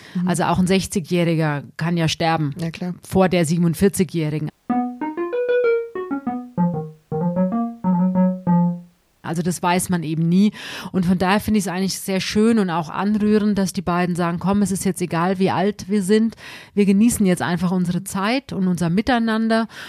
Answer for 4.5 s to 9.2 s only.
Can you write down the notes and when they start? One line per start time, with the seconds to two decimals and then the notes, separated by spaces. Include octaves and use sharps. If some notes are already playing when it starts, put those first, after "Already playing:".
4.70 B3
5.01 D#4
5.17 F4
5.33 B4
5.49 B4
5.64 A#4
5.95 F#4
6.11 C#4
6.27 B3
6.58 F3
6.74 D#3
7.12 D#3
7.21 F3
7.36 F#3
7.52 A#3
7.84 F#3
7.93 F3
7.99 F#3
8.15 F#3
8.47 F3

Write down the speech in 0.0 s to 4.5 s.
Mhm. Also auch ein 60-Jähriger kann ja sterben. Ja, klar. Vor der 47-Jährigen.